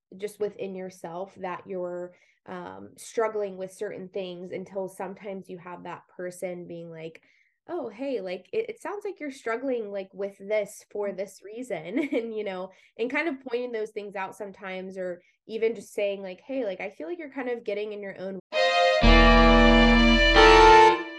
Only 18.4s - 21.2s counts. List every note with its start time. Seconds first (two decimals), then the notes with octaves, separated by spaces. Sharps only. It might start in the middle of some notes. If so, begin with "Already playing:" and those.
18.54 C5 D#5 F5
19.03 E1 E3 A#3 E4 D5
20.36 F4 A4 A#4 G5 A5